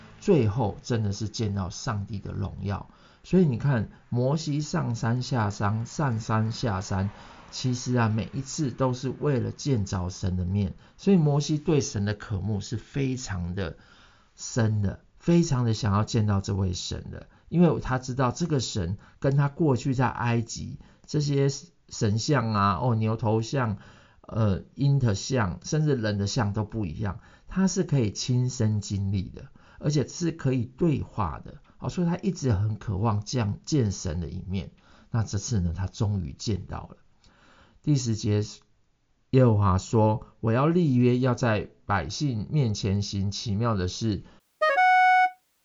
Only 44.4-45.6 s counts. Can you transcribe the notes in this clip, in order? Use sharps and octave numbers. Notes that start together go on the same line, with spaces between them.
D#5
C#5
F#5